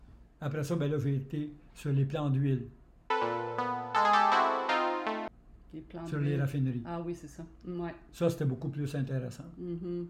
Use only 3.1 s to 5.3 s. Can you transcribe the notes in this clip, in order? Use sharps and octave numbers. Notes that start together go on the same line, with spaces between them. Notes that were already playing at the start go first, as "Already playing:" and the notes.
Already playing: C4 A4 B4
A#2
B3
G#3 A4
G#4
G4 A4
C4 E4 F#4
C4 D#4 F4
A3